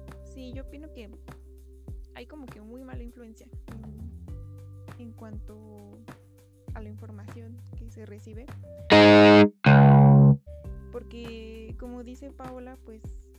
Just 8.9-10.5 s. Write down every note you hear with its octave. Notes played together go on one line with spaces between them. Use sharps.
G#3 D#4
C#2